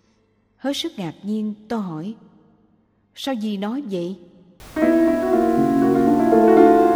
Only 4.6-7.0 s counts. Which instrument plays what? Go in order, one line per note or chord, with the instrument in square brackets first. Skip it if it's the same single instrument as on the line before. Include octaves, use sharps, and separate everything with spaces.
[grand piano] D#4
[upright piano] B3 [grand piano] E4
[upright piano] D4 [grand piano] E4
[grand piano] F#4
[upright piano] A#3 [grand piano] F4
[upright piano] C#3
[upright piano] A#3 [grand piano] F#4
[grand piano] F4
[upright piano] D4 [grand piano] F4
[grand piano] E4
[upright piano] A3 [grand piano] F4
[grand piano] F#4
[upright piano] D4 [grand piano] F4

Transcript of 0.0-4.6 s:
Hết sức ngạc nhiên, tôi hỏi, sao gì nói vậy?